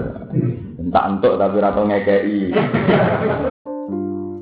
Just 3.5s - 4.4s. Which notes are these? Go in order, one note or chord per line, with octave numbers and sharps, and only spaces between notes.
D4 C5
G2 F4